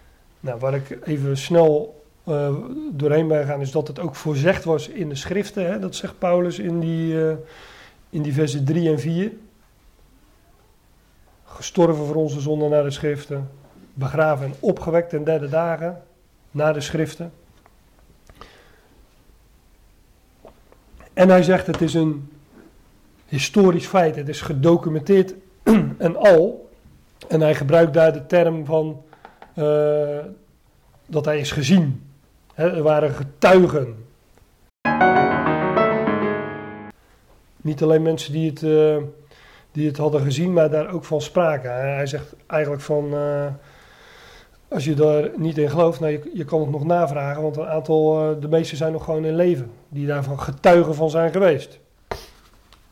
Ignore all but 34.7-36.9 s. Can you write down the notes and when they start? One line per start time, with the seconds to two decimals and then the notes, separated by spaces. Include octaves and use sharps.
34.85 D#2 G#5
35.01 F#3 F#5
35.15 C#3 F#5
35.31 D#2
35.46 D#3
35.61 F#3
35.76 A3 E5
35.91 A3
36.07 G#2
36.22 G#3